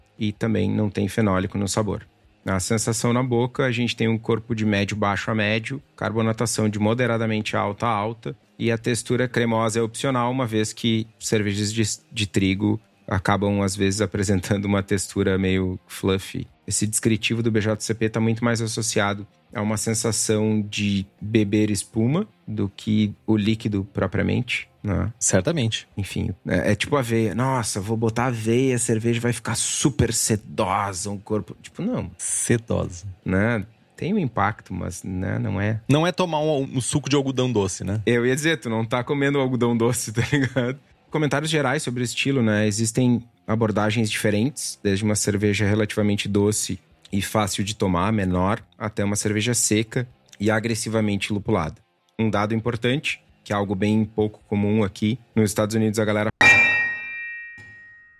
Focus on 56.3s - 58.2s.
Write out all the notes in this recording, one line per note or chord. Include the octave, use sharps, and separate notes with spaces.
A#6 D7 E7